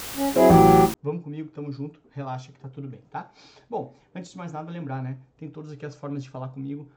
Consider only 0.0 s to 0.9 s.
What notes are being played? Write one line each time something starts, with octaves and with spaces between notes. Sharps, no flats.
C#4
F#3 C4 E4 G#4
A1 F#3 G4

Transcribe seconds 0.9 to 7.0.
Vamos comigo, tamo junto, relaxa que tá tudo bem, tá? Bom, antes de mais nada, lembrar, né? Tem todas aqui as formas de falar comigo.